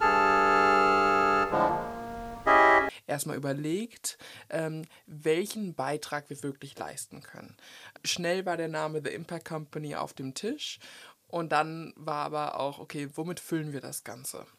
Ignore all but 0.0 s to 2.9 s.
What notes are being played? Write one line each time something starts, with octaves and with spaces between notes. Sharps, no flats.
G2 G#4 A4 A5 F6
A2 D3 F3 G#3
A#3
C#4 E4 G4 G#4 D#5 E5